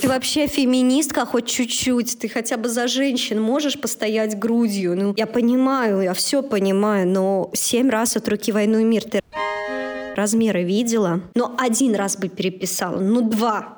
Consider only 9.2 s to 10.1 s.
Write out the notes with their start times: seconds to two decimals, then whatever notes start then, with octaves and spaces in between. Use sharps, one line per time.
9.33 G#4 D#5 A#5 C6
9.68 C4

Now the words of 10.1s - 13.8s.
размеры видела? Но один раз бы переписала, ну два.